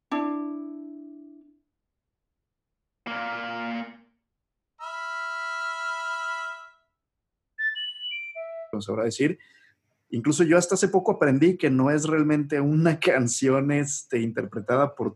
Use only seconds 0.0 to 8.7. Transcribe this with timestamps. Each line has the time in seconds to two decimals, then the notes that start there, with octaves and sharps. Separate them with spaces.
0.11 D4 E4
3.07 A#2 A#3
4.81 E5 B5 F6
7.59 A6
7.75 F#7
8.11 D7
8.36 E5